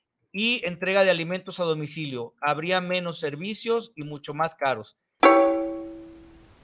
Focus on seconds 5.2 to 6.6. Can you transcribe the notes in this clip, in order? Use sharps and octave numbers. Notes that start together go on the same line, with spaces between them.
E4 G4 C#5